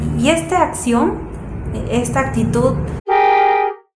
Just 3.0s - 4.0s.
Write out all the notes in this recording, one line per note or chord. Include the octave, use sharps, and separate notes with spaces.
G4 G#4 A#4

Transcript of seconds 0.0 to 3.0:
Y esta acción, esta actitud